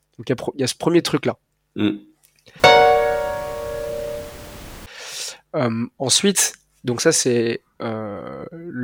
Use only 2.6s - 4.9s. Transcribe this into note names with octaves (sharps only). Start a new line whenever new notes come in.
A#4 C#5 D5 F#5 A#5